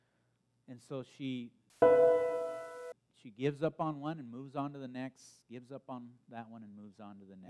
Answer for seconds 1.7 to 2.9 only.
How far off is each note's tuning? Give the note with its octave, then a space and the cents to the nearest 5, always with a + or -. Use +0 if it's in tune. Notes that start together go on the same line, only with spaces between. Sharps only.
B4 +0 E5 +0